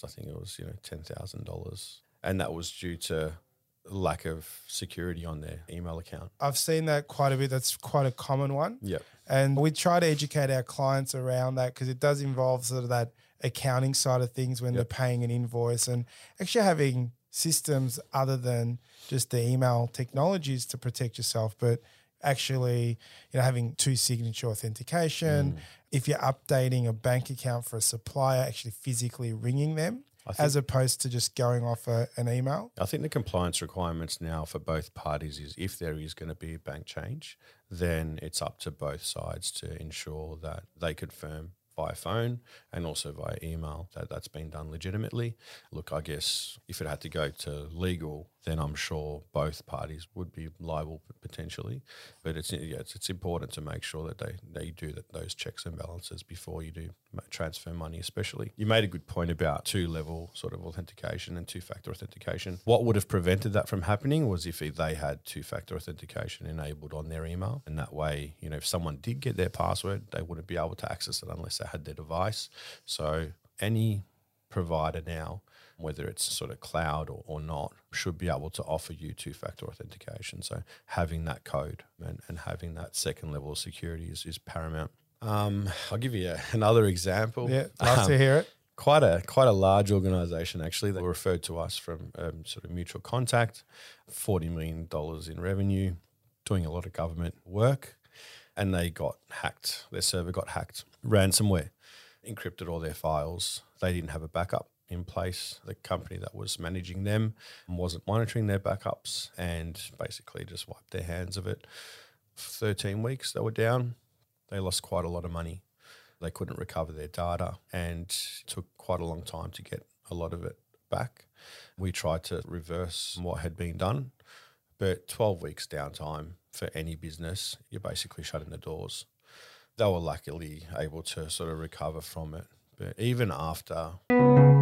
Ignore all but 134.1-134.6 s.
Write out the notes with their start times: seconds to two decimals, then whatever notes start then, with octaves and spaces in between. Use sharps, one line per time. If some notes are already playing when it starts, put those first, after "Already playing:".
Already playing: B3 B4
134.19 C#2
134.37 C#3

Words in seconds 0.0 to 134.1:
I think it was you know ten thousand dollars, and that was due to lack of security on their email account. I've seen that quite a bit. That's quite a common one. Yeah. And we try to educate our clients around that because it does involve sort of that accounting side of things when they're paying an invoice and actually having systems other than just the email technologies to protect yourself, but actually, you know, having two signature authentication. Mm. If you're updating a bank account for a supplier, actually physically ringing them as opposed to just going off a, an email. I think the compliance requirements now for both parties is if there is going to be a bank change, then it's up to both sides to ensure that they confirm via phone and also via email that that's been done legitimately. Look, I guess if it had to go to legal, then I'm sure both parties would be liable potentially. But it's yeah, it's, it's important to make sure that they, they do that, those checks and balances before you do transfer money, especially. You made a good point about two level sort of authentication and two factor authentication. What would have prevented that from happening was if they had two factor authentication enabled on their email. And that way, you know, if someone did get their password, they wouldn't be able to access it unless they had their device. So any provider now whether it's sort of cloud or, or not, should be able to offer you two factor authentication. So having that code and, and having that second level of security is, is paramount. Um, I'll give you a, another example. Yeah, love um, to hear it. Quite a quite a large organisation actually that referred to us from um, sort of mutual contact, forty million dollars in revenue, doing a lot of government work, and they got hacked. Their server got hacked. Ransomware encrypted all their files. They didn't have a backup in place. The company that was managing them wasn't monitoring their backups and basically just wiped their hands of it. 13 weeks they were down. They lost quite a lot of money. They couldn't recover their data and took quite a long time to get a lot of it back. We tried to reverse what had been done, but 12 weeks downtime for any business, you're basically shutting the doors. They were luckily able to sort of recover from it. But even after